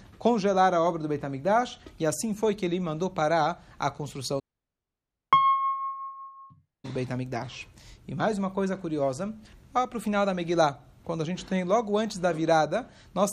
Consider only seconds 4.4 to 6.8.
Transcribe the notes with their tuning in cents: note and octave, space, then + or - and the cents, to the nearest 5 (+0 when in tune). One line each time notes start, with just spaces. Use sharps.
C#6 -40